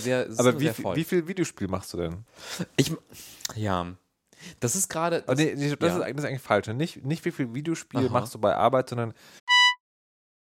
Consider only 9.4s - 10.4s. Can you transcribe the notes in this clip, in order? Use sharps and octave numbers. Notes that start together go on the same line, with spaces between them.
B5